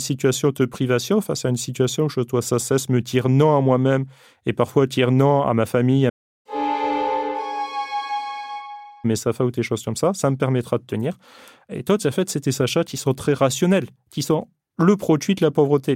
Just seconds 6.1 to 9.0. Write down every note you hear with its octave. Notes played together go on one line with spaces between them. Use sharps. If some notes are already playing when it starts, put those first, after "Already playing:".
D4 G#4 A4 C5
G#5 C#6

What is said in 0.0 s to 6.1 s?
situation de privation, face à une situation où je dois sans cesse me dire non à moi-même et parfois dire non à ma famille, à